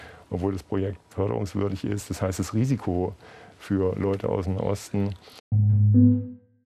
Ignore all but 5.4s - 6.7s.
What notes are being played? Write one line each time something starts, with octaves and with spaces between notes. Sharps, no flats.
G#2
G#2
B3